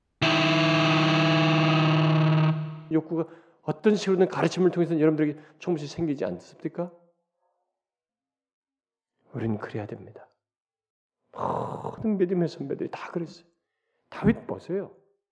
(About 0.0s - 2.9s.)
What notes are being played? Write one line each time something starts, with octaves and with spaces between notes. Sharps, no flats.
D#3 E4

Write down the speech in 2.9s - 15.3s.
욕구가 어떤 식으로든 가르침을 통해서 여러분들에게 조금씩 생기지 않습니까? 우리는 그래야 됩니다. 모든 믿음의 선배들이 다 그랬어요. 다윗 보세요.